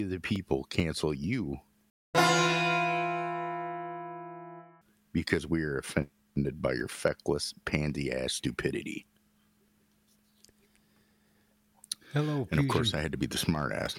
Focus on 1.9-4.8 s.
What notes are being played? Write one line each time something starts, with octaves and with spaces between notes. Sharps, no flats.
E3 F4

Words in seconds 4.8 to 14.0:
because we are offended by your feckless, pansy ass stupidity? Hello, And of course, I had to be the smart ass